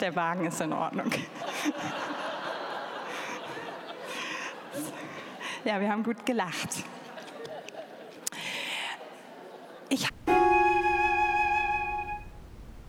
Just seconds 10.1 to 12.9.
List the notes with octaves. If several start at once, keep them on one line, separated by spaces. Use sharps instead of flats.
F4 F#4 G#5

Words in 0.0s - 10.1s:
der Wagen ist in Ordnung. Ja, wir haben gut gelacht. Ich